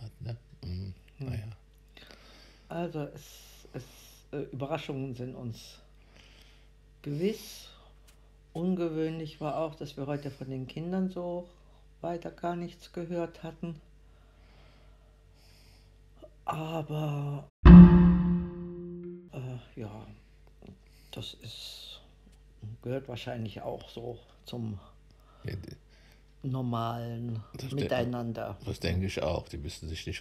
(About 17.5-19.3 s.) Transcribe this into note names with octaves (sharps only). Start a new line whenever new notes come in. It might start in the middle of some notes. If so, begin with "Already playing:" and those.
F3 F4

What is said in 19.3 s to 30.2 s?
äh, ja, das ist, gehört wahrscheinlich auch so zum Ja, normalen Das Miteinander. Das denke ich auch. Die müssten sich nicht